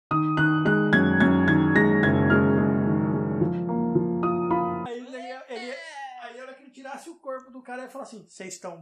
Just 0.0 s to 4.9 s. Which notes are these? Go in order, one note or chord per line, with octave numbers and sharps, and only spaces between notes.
D#3 D#6
D#3 F#6
G#3 F#6
F#2 G#6
F#2 G#6
D#3 G#6
G#3 A#6
F#1 G#6
G#3 F6
G#3
D#3
G#3
F3
A#3
F3
F4 D#6
F4 B5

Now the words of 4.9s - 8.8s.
Aí ele ia, ele ia- aí a hora que ele tirasse o corpo do cara, ia falar assim: Vocês estão